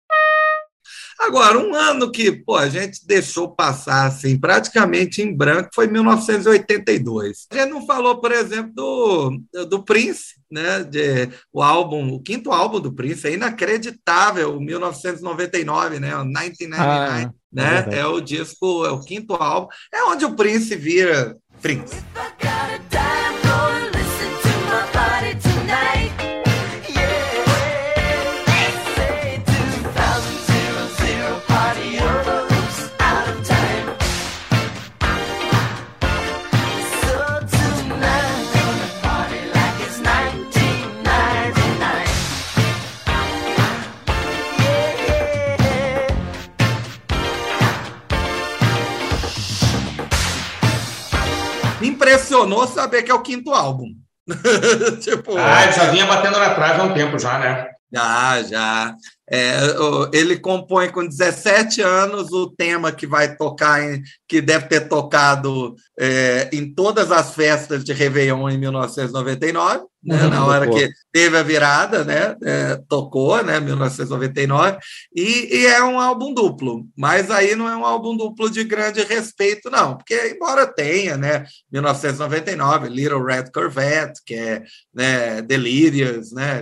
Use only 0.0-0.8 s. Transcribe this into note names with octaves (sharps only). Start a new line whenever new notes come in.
D#5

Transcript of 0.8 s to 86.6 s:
Agora, um ano que pô, a gente deixou passar assim, praticamente em branco foi 1982. A gente não falou, por exemplo, do, do Prince, né? De, o álbum, o quinto álbum do Prince, é inacreditável, 1999, né? 1999, ah, é. né? É, é o disco, é o quinto álbum, é onde o Prince vira Prince. Impressionou saber que é o quinto álbum. tipo, ah, já vinha batendo na trave há um tempo já, né? Já, já. É, ele compõe com 17 anos o tema que vai tocar, em, que deve ter tocado é, em todas as festas de Réveillon em 1999 né, na hora que teve a virada, né, é, tocou, né, 1999, e, e, é um álbum duplo, mas aí não é um álbum duplo de grande respeito, não, porque embora tenha, né, 1999, Little Red Corvette, que é, né, Delirious, né,